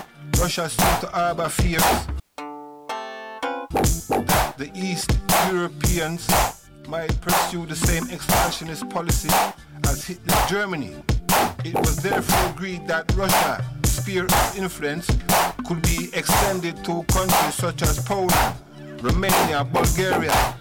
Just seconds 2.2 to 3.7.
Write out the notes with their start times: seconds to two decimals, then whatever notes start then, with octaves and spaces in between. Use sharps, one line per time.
2.38 D3
2.89 A3 C4 G4
3.42 C4 C#4 F4 B4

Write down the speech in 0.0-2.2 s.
Russia seemed to harbor fears